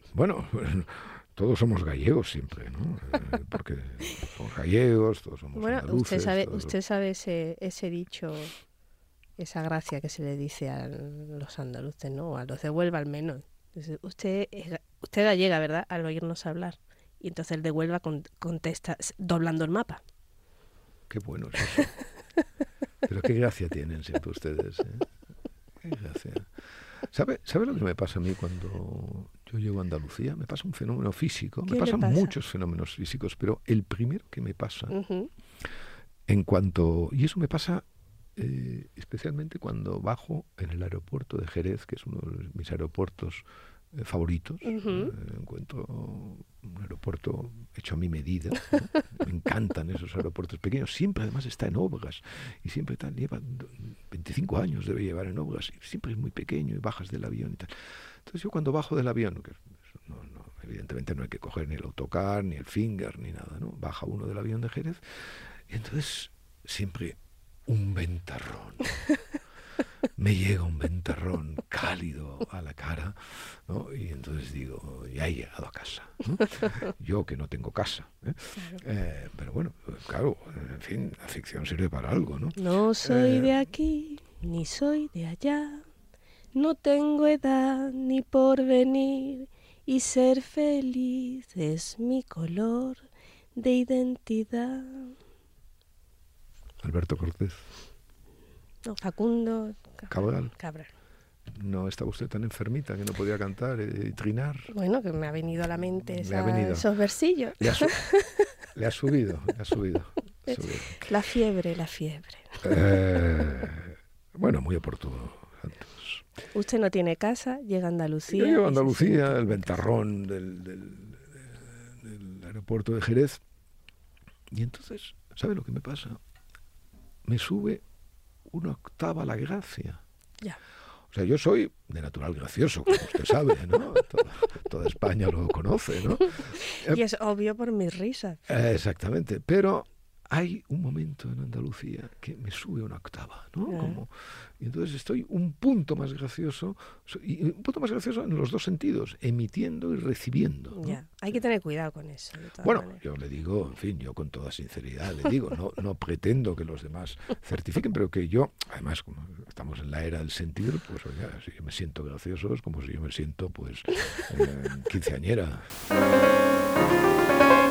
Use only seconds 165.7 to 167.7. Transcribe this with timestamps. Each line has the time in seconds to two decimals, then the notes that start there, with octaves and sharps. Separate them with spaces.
165.90 G2 D#4
165.94 G3 C4
166.01 C#4
166.13 C4
166.22 C#4
166.76 D#2 C#3 F3 D#4
166.90 F4
167.04 G4
167.19 F4
167.29 C#4
167.40 C#4
167.50 C5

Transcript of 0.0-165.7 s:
Bueno, todos somos gallegos siempre, ¿no? Eh, Porque somos gallegos, todos somos Bueno, usted sabe, todos- usted sabe ese, ese dicho, esa gracia que se le dice a los andaluces, ¿no? A los de Huelva al menos. Usted, es usted gallega, ¿verdad? Al oírnos hablar. Y entonces el de Huelva con- contesta doblando el mapa. Qué bueno es eso. Pero qué gracia tienen siempre ustedes, ¿eh? Qué gracia. ¿Sabe, ¿Sabe lo que me pasa a mí cuando yo llego a Andalucía? Me pasa un fenómeno físico. ¿Qué Me pasan pasa? muchos fenómenos físicos, pero el primero que me pasa en cuanto y eso me pasa eh, especialmente cuando bajo en el aeropuerto de Jerez que es uno de mis aeropuertos favoritos Ujú. Eh, encuentro un aeropuerto hecho a mi medida ¿no? me encantan esos aeropuertos pequeños siempre además está en obras y siempre tal lleva 25 años debe llevar en obras y siempre es muy pequeño y bajas del avión y tal entonces yo cuando bajo del avión que eso no, no, evidentemente no hay que coger ni el autocar ni el finger ni nada no baja uno del avión de Jerez y entonces siempre un ventarrón. Me llega un ventarrón cálido a la cara, ¿no? Y entonces digo, ya he llegado a casa. ¿no? Yo que no tengo casa. ¿eh? Eh, pero bueno, claro, en fin, la ficción sirve para algo, ¿no? No soy Eh, de aquí, ni soy de allá. No tengo edad ni porvenir. Y ser feliz es mi color de identidad. Alberto Cortés, No, Facundo Cabral. Cabral. ¿no estaba usted tan enfermita que no podía cantar y trinar? Bueno, que me ha venido a la mente esa- ha venido. esos versillos. Le ha, le ha subido, le ha subido. La fiebre, la fiebre. Eh, bueno, muy oportuno, Santos. Usted no tiene casa, llega a Andalucía. Yo llego a Andalucía, el ventarrón del, del- del aeropuerto de Jerez. Y entonces, ¿sabe lo que me pasa? Me sube una octava la gracia. Ya. O sea, yo soy de natural gracioso, como usted sabe, ¿no? Toda, toda España lo conoce, ¿no? Y es obvio por mis risas. Eh, Exactamente, pero hay un momento en Andalucía que me sube una octava, ¿no? Como, y entonces estoy un punto más gracioso, so- y un punto más gracioso en los dos sentidos, emitiendo y recibiendo. ¿no? Ya. Hay que tener cuidado con eso. Bueno, maneras. yo le digo, en fin, yo con toda sinceridad le digo, no, no pretendo que los demás certifiquen, pero que yo, además, como estamos en la era del sentir, pues oiga, si yo me siento gracioso es como si yo me siento, pues, eh, quinceañera,